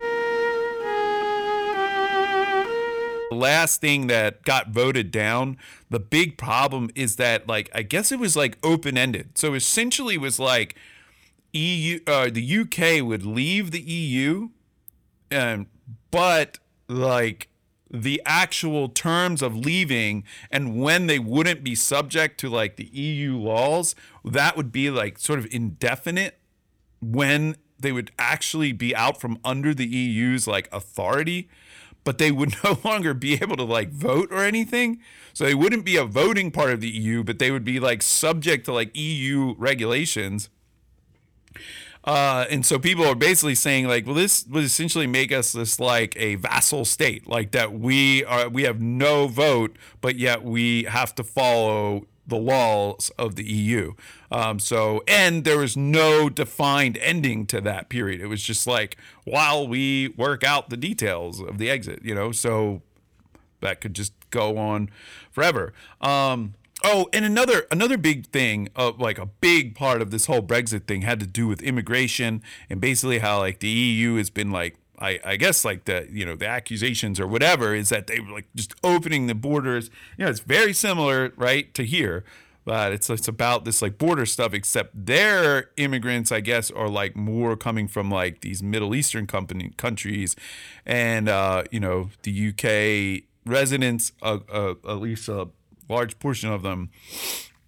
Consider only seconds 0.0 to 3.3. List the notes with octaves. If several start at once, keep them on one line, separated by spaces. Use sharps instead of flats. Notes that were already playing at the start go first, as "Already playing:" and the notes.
Already playing: A#4
G#4
G4
A#4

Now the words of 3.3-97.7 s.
last thing that got voted down, the big problem is that like I guess it was like open ended. So essentially it was like EU uh, the UK would leave the EU and but like the actual terms of leaving and when they wouldn't be subject to like the EU laws, that would be like sort of indefinite when they would actually be out from under the EU's like authority but they would no longer be able to like vote or anything. So they wouldn't be a voting part of the EU, but they would be like subject to like EU regulations. Uh, and so people are basically saying like, well, this would essentially make us this like a vassal state, like that we are we have no vote, but yet we have to follow the laws of the EU. Um, so, and there was no defined ending to that period. It was just like while we work out the details of the exit, you know. So that could just go on forever. Um, Oh, and another another big thing, uh, like a big part of this whole Brexit thing, had to do with immigration and basically how like the EU has been like, I, I guess like the you know the accusations or whatever is that they were like just opening the borders. You know, it's very similar, right, to here, but it's it's about this like border stuff. Except their immigrants, I guess, are like more coming from like these Middle Eastern company countries, and uh, you know the UK residents, uh, uh, at least a large portion of them